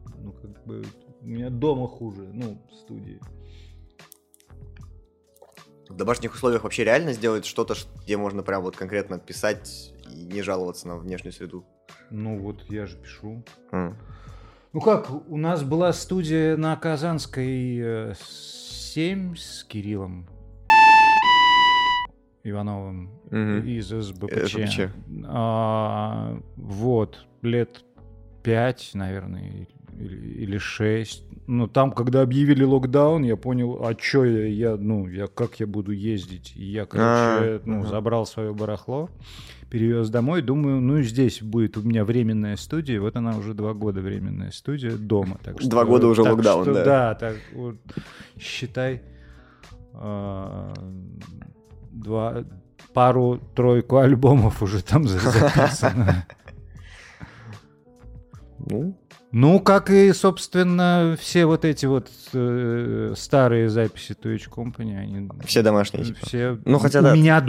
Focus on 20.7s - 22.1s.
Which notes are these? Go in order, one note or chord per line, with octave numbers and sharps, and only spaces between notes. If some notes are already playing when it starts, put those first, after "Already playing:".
Already playing: A5
B5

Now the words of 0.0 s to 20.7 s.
Ну, как бы у меня дома хуже, ну, студии. В домашних условиях вообще реально сделать что-то, где можно прям вот конкретно писать и не жаловаться на внешнюю среду? Ну, вот я же пишу. Ну как, у нас была студия на Казанской 7 э, с Кириллом.